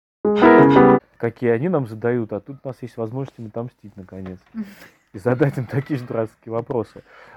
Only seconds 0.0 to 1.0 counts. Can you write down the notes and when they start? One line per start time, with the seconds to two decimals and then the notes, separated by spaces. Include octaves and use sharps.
0.25 G#3
0.42 B3 E4 A#4
0.58 C#3
0.76 G3 B3